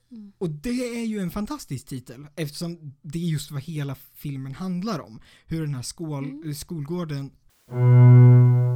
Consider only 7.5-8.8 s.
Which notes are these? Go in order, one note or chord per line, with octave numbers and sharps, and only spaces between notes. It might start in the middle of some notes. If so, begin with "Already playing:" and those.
B2